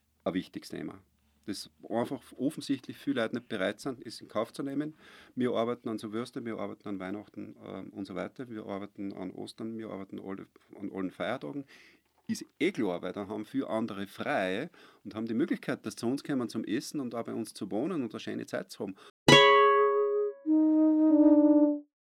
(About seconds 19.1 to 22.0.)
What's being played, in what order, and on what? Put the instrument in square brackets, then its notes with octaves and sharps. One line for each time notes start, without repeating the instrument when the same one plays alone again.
[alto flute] G#4 [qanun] C#5 B5
[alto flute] D#4
[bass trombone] D4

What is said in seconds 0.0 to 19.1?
ein wichtiges Thema. Das einfach offensichtlich viele Leute nicht bereit sind, es in Kauf zu nehmen. Wir arbeiten an Silvester, wir arbeiten an Weihnachten äh, und so weiter, wir arbeiten an Ostern, wir arbeiten alle, an allen Feiertagen. Ist eh klar, weil dann haben viele andere frei und haben die Möglichkeit, dass zu uns kommen zum Essen und auch bei uns zu wohnen und eine schöne Zeit zu haben.